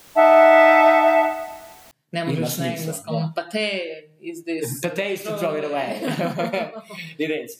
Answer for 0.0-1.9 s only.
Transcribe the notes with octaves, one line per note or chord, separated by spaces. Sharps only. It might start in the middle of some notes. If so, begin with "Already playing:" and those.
D#4 E5 F#5 A5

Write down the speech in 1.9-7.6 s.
Ne možeš na engleskom. da. Pa te is this? Pate is to throw it away. it is.